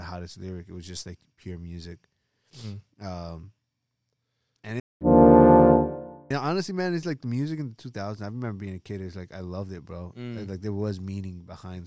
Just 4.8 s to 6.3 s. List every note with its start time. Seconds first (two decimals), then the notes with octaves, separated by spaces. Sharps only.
5.03 D#2 D3 F3 A#3 D4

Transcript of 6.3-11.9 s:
know, honestly, man, it's like the music in the 2000s. I remember being a kid. It's like I loved it, bro. Mm. Like, like, there was meaning behind